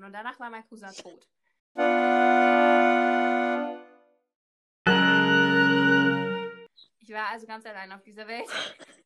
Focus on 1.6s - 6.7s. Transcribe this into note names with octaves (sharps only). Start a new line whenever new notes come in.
B3 D4 F4 F#5
C#3 F#3 G#3 A4 A#4 F#6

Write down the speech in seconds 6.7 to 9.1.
Ich war also ganz allein auf dieser Welt.